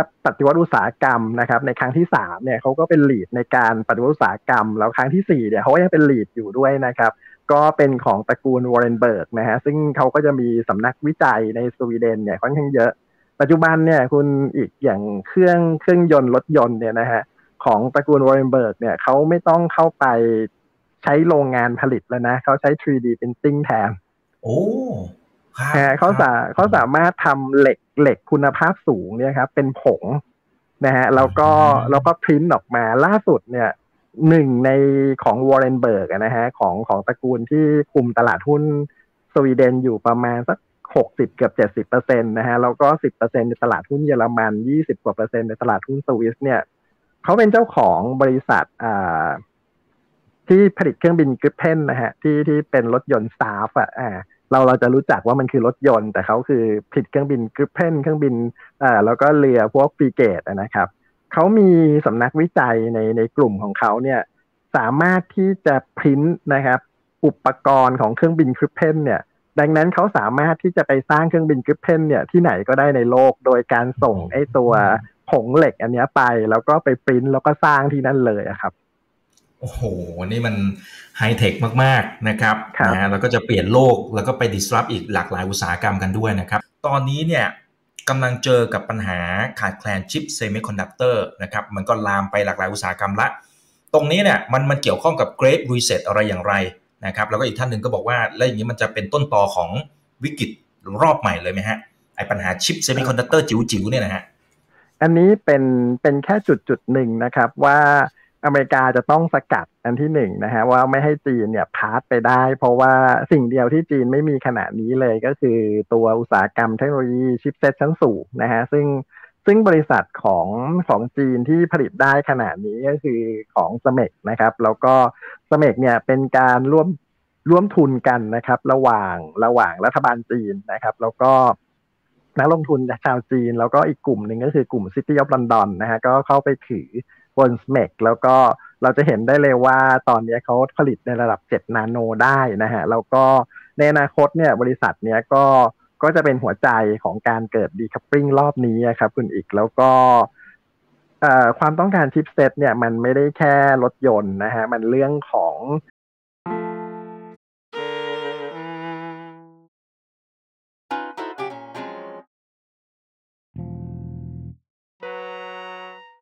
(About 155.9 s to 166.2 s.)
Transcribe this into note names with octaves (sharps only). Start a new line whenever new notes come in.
F3 A3
D3 A#4
E3
C#4 D#4 F4 B4
D#4 E4 F#4 A4 C5
C#3 F#3 F#4 G4
A#2 C#4
F3 F#3 G#3 C4 C#4
E1 F3
F#3 B4 A#5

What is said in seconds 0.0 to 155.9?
ปฏิวัติอุตสาหกรรมนะครับ ในครั้งที่สามเนี่ยเขาก็เป็น lead ในการปฏิวัติอุตสาหกรรม แล้วครั้งที่สี่เนี่ยเขาก็ยังเป็น lead อยู่ด้วยนะครับ ก็เป็นของตระกูล Wallenberg นะฮะซึ่งเขาก็จะมีสำนักวิจัยในสวีเดนเนี่ยค่อนข้างเยอะ ปัจจุบันเนี่ยคุณอีกอย่างเครื่องเครื่องยนต์รถยนต์เนี่ยนะฮะ ของตระกูล Wallenberg เนี่ยเขาไม่ต้องเข้าไป ใช้โรงงานผลิตแล้วนะเขาใช้ 3D printing แทน โอ้เขาสาเขาสามารถทำเหล็กเหล็กคุณภาพสูงเนี่ยครับเป็นผงนะฮะแล้วก็แล้วก็พิมพ์ออกมาล่าสุดเนี่ยหนึ่งใน ของ Wallenberg นะฮะของของตระกูลที่คุมตลาดหุ้น สวีเดนอยู่ประมาณสักหกสิบเกือบเจ็ดสิบเปอร์เซ็นต์นะฮะแล้วก็สิบเปอร์เซ็นต์ในตลาดหุ้นเยอรมันยี่สิบกว่าเปอร์เซ็นต์ในตลาดหุ้นสวิสเนี่ยเขาเป็นเจ้าของบริษัทอ่าที่ผลิตเครื่องบินกริปเพนนะฮะที่ที่เป็นรถยนต์สตาฟอะอ่า เราเราจะรู้จักว่ามันคือรถยนต์ แต่เขาคือผลิตเครื่องบิน Gripen เครื่องบิน อ่าแล้วก็เรือพวก frigate นะครับ เขามีสำนักวิจัยในในกลุ่มของเขาเนี่ยสามารถที่จะพิมพ์นะครับ อุปกรณ์ของเครื่องบิน Gripen เนี่ย ดังนั้นเขาสามารถที่จะไปสร้างเครื่องบิน Gripen เนี่ยที่ไหนก็ได้ในโลก โดยการส่งไอ้ตัว ผงเหล็กอันนี้ไป แล้วก็ไปปริ้นแล้วก็สร้างที่นั่นเลยครับโอ้โหนี่มันไฮเทคมาก ๆ นะครับ นะแล้วก็จะเปลี่ยนโลกแล้วก็ไป disrupt อีกหลากหลายอุตสาหกรรมกันด้วยนะครับ ตอนนี้เนี่ย กำลังเจอกับปัญหาขาดแคลนชิปเซมิคอนดักเตอร์นะครับมันก็ลามไปหลากหลายอุตสาหกรรมละ ตรงนี้เนี่ยมันมันเกี่ยวข้องกับ Great Reset อะไรอย่างไร นะครับแล้วก็อีกท่านหนึ่งก็บอกว่า แล้วอย่างนี้มันจะเป็นต้นตอของวิกฤตรอบใหม่เลยไหมฮะไอปัญหาชิปเซมิคอนดักเตอร์จิ๋วๆเนี่ยนะฮะอันนี้เป็นเป็นแค่จุดจุดหนึ่งนะครับว่า อเมริกาจะต้องสกัดอันที่หนึ่งนะฮะว่าไม่ให้จีนเนี่ย pass ไปได้ เพราะว่า สิ่งเดียวที่จีนไม่มีขณะนี้เลยก็คือ ตัวอุตสาหกรรมเทคโนโลยี chipset ชั้นสูงนะฮะซึ่ง ซึ่งบริษัทของของจีนที่ผลิตได้ขณะนี้ก็คือ ของ SMIC นะครับ แล้วก็ SMIC เนี่ยเป็นการร่วม ร่วมทุนกันนะครับ ระหว่างระหว่างรัฐบาลจีนนะครับ แล้วก็ นักลงทุนชาวจีน แล้วก็อีกกลุ่มหนึ่งก็คือกลุ่ม City of London นะฮะก็เข้าไปถือ บนสเมกแล้วก็เราจะเห็นได้เลยว่า ตอนนี้เขาผลิตในระดับ 7 นาโนได้นะฮะ แล้วก็ ในอนาคตเนี่ยบริษัทเนี้ยก็ก็จะเป็นหัวใจของการเกิดดีคัพปริงรอบนี้ครับคุณอีกแล้วก็ความต้องการชิปเซตเนี่ยมันไม่ได้แค่รถยนต์นะฮะ มันเรื่องของ